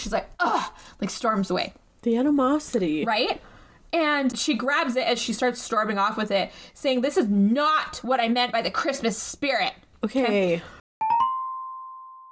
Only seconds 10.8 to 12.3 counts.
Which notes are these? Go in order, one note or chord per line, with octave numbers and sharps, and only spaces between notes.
A5
A#5
C6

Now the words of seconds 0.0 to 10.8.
She's like, ugh, like storms away The animosity. right? And she grabs it as she starts storming off with it, saying, This is not what I meant by the Christmas spirit. Okay.